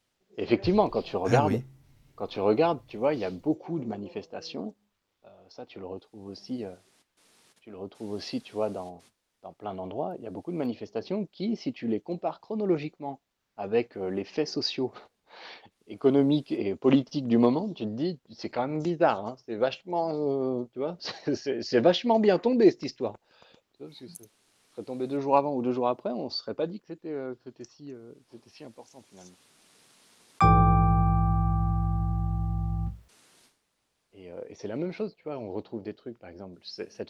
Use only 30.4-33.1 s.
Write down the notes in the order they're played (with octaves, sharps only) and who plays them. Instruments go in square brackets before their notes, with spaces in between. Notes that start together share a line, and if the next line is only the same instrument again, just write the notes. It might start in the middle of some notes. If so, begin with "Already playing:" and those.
[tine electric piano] A#1 G#2 E3 G5 D6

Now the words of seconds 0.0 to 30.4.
Et effectivement quand tu Ah regardes oui. quand tu regardes tu vois il y a beaucoup de manifestations. Ça tu le retrouves aussi tu le retrouves aussi tu vois dans dans plein d'endroits, il y a beaucoup de manifestations qui, si tu les compares chronologiquement avec euh, les faits sociaux, économiques et politiques du moment, tu te dis, c'est quand même bizarre, hein, c'est vachement, euh, tu vois, c'est- vachement bien tombé cette histoire. Tu vois, ça serait tombé deux jours avant ou deux jours après, on ne se serait pas dit que c'était euh, si, si important finalement.